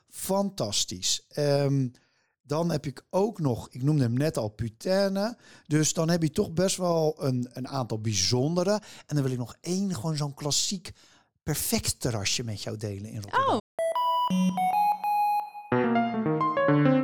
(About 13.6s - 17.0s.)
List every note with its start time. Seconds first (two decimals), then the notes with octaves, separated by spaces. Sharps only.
13.79 E5
13.95 B5
14.30 F#3
14.57 F#5
14.73 G#5
15.04 G#5
15.72 B2
15.84 A#3
15.95 F5
16.14 A3
16.26 D#3
16.41 C6
16.57 C#5
16.68 D3
16.85 C4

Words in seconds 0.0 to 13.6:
Fantastisch. Um, dan heb ik ook nog, ik noemde hem net al, Putaine. Dus dan heb je toch best wel een, een aantal bijzondere. En dan wil ik nog één, gewoon zo'n klassiek perfect terrasje met jou delen in Rotterdam.